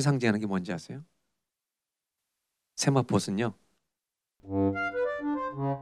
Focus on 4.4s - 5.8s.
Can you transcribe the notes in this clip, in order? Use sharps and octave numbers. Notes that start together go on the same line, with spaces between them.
G2
F5
B4
D5
D4
C5
C#3